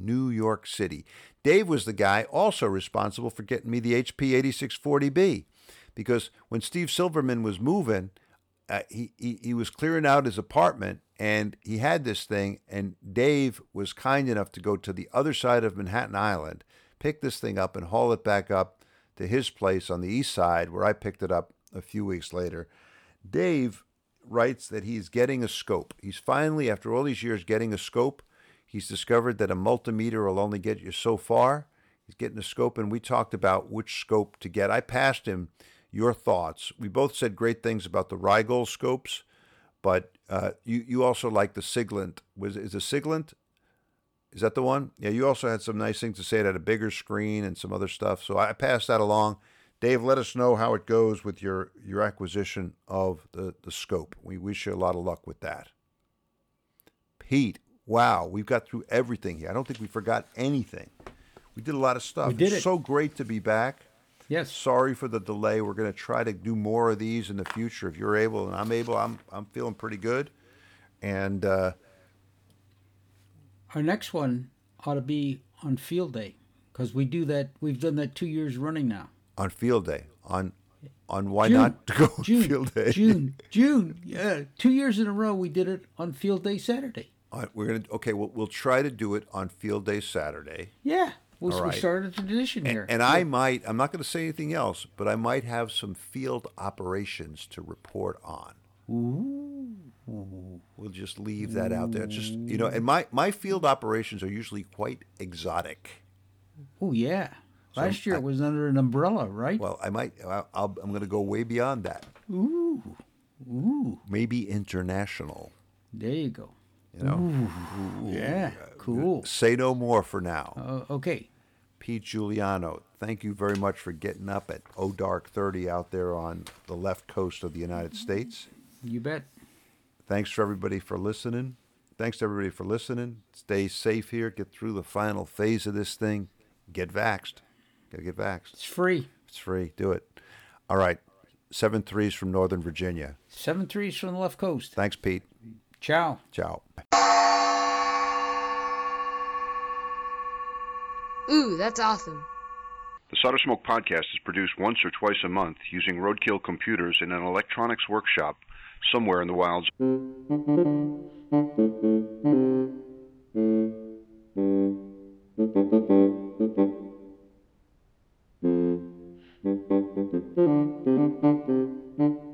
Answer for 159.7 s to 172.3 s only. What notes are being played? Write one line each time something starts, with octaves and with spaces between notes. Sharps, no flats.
C3
D3
D3
F3
D3
D3
A2
A2
D3
C3
A2
G2
A2
G2
A2
G2
A2
G2
F2
G2
G2
G2
F2
F3
D3
C3
D3
D3
C3
D3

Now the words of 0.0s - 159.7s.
New York City. Dave was the guy also responsible for getting me the HP 8640B because when Steve Silverman was moving, uh, he, he, he was clearing out his apartment and he had this thing. And Dave was kind enough to go to the other side of Manhattan Island, pick this thing up, and haul it back up to his place on the east side, where I picked it up a few weeks later. Dave writes that he's getting a scope. He's finally, after all these years, getting a scope. He's discovered that a multimeter will only get you so far. He's getting a scope, and we talked about which scope to get. I passed him your thoughts. We both said great things about the Rigol scopes, but uh, you you also like the Siglent. Was is the Siglent? Is that the one? Yeah, you also had some nice things to say. It had a bigger screen and some other stuff. So I passed that along. Dave, let us know how it goes with your, your acquisition of the, the scope. We wish you a lot of luck with that. Pete, wow, we've got through everything here. I don't think we forgot anything. We did a lot of stuff. We did it's it. so great to be back. Yes. Sorry for the delay. We're going to try to do more of these in the future. If you're able and I'm able, I'm I'm feeling pretty good. And uh, Our next one ought to be on field day because we do that. We've done that two years running now. on field day, on on why June. not to go June, field day? June, June. Yeah, two years in a row we did it on field day Saturday. All right, we're gonna okay. We'll we'll try to do it on field day Saturday. Yeah, we, All we started a tradition here. And I might, I'm not going to say anything else, but I might have some field operations to report on. Ooh. We'll just leave that out there. Just you know, and my my field operations are usually quite exotic. oh yeah, last year I- it was under an umbrella, right? Well, I might. I'll, I'm going to go way beyond that. Ooh, ooh, maybe international. there you go. You know, Yeah, cool. say no more for now. Uh, okay, Pete Juliano, thank you very much for getting up at O Dark 30 out there on the left coast of the United States. you bet. Thanks for everybody for listening. Thanks to everybody for listening. Stay safe here. Get through the final phase of this thing. Get vaxxed. Gotta get vaxxed. It's free. It's free. Do it. All right. Seven threes from Northern Virginia. Seven threes from the left coast. Thanks, Pete. Ciao. Ciao. Ooh, that's awesome. The Solder Smoke podcast is produced once or twice a month using roadkill computers in an electronics workshop somewhere in the wilds